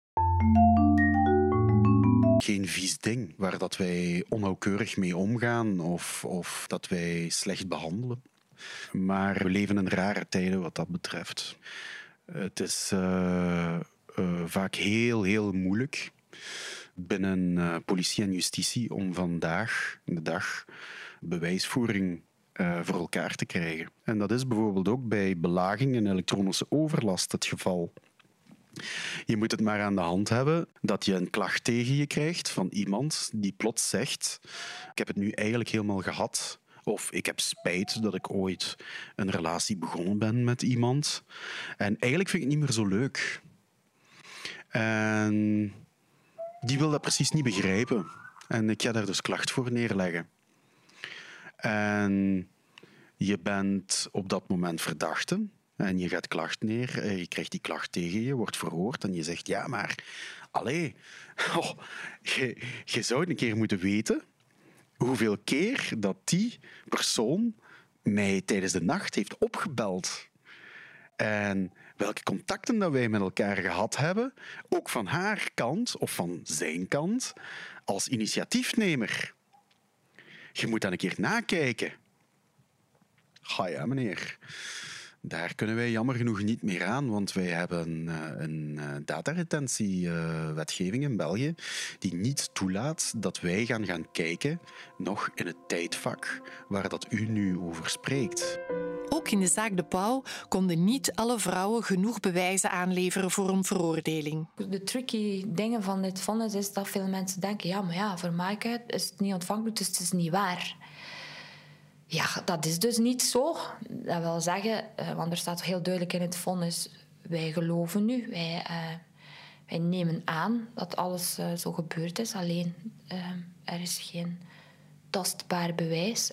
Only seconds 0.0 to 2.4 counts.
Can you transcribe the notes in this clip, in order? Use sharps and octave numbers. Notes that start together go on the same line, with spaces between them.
F2
A3
F5
D4
A#6
G5
F#4
A2
G#3
C#4
B3
E5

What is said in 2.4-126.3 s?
geen vies ding waar dat wij onnauwkeurig mee omgaan of, of dat wij slecht behandelen. Maar we leven in rare tijden wat dat betreft. Het is uh, uh, vaak heel, heel moeilijk binnen uh, politie en justitie om vandaag de dag bewijsvoering uh, voor elkaar te krijgen. En dat is bijvoorbeeld ook bij belaging en elektronische overlast het geval. Je moet het maar aan de hand hebben dat je een klacht tegen je krijgt van iemand die plots zegt: Ik heb het nu eigenlijk helemaal gehad. Of ik heb spijt dat ik ooit een relatie begonnen ben met iemand. En eigenlijk vind ik het niet meer zo leuk. En die wil dat precies niet begrijpen. En ik ga daar dus klacht voor neerleggen. En je bent op dat moment verdachte. En je gaat klacht neer, eh, je krijgt die klacht tegen je, wordt verhoord en je zegt ja, maar allee, oh, je, je zou een keer moeten weten hoeveel keer dat die persoon mij tijdens de nacht heeft opgebeld. En welke contacten dat wij met elkaar gehad hebben, ook van haar kant of van zijn kant, als initiatiefnemer. Je moet dan een keer nakijken. Ga ja, meneer. Daar kunnen wij jammer genoeg niet meer aan, want wij hebben uh, een uh, dataretentiewetgeving in België die niet toelaat dat wij gaan gaan kijken, nog in het tijdvak waar dat u nu over spreekt. In de zaak De Pauw konden niet alle vrouwen genoeg bewijzen aanleveren voor een veroordeling. De tricky dingen van dit vonnis is dat veel mensen denken: ja, maar ja, voor Maaike is het niet ontvankelijk, dus het is niet waar. Ja, dat is dus niet zo. Dat wil zeggen, eh, want er staat heel duidelijk in het vonnis: wij geloven nu, wij, uh, wij nemen aan dat alles uh, zo gebeurd is, alleen er is geen tastbaar bewijs.